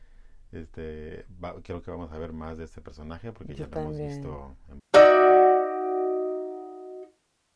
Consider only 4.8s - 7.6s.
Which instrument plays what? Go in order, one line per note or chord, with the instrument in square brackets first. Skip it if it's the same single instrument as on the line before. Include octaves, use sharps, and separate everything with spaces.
[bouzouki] D#4 F#4 D5 E5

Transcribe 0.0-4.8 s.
Este, creo que vamos a ver más de este personaje porque ya lo hemos visto en